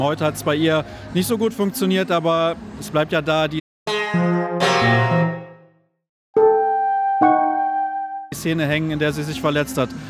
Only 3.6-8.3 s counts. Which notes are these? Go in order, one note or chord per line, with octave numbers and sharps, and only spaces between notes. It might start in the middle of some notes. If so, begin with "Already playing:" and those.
G#3
F3
C3 F#3 A#3
A#2
E3
A4 G5
D#4 F#5 C#6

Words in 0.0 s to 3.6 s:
Heute hat es bei ihr nicht so gut funktioniert, aber es bleibt ja da die